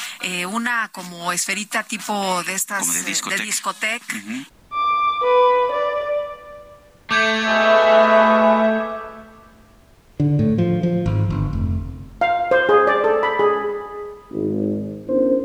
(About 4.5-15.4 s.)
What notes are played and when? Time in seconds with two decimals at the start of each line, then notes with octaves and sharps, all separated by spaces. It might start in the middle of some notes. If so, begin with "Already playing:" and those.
4.73 D6
5.22 B4
5.71 D5
7.11 A3 D6 G6 G#6
7.46 B2 G#4 B4 E5
10.20 D3
10.39 A2
10.58 F3
10.83 F3
11.06 G#1
11.30 G1
11.53 F1
12.21 F5
12.51 C5
12.69 G#4
12.87 D5
13.04 A4
13.23 B5
13.39 G#4
14.31 G#1
15.08 B3 C#4 D4 E4 A#4 C5